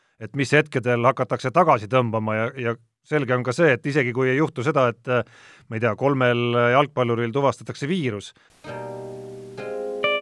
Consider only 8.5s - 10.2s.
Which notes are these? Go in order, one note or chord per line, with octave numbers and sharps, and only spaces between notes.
B2 G3 A#3 D#4
G#3 C4 F4
D5